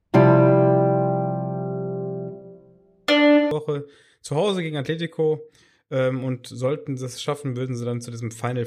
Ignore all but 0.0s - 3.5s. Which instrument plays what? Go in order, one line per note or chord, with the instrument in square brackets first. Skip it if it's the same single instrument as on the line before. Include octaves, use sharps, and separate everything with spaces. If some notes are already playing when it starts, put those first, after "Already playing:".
[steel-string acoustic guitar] C3 F3 G3 E4 G4
[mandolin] D4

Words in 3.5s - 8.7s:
Woche zu Hause gegen Atletico. Ähm, und sollten sie es schaffen, würden sie dann zu diesem Final